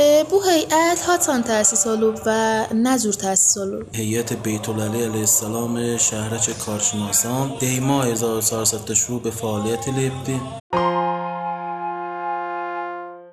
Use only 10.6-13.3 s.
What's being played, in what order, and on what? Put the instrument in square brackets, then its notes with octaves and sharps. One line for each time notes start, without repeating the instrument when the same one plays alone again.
[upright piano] F3 [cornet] F4 [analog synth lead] G#5 [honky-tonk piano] A#5 C6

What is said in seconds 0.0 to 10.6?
بو حیعت ها تان تحسیس و نزور تحسیس آلوب حیعت بیت علیه السلام شهرچ کارشناسان دیما 1400 شروع به فعالیت لیبدی